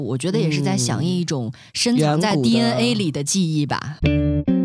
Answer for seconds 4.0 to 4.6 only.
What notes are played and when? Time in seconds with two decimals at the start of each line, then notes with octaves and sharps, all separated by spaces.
4.02 D#2 D3 A3 D4
4.48 F#3 C4